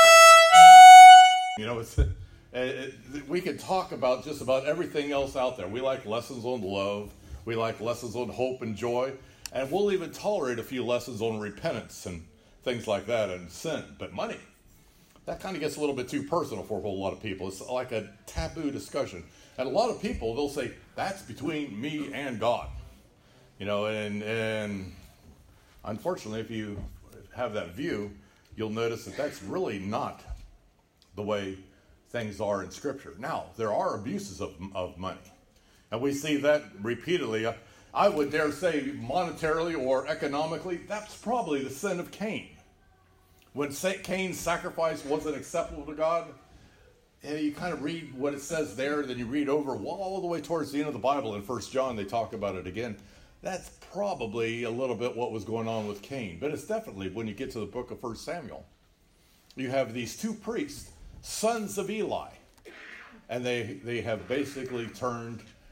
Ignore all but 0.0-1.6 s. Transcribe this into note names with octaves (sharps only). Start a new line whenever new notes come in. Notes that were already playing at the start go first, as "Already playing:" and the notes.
Already playing: E5
F#5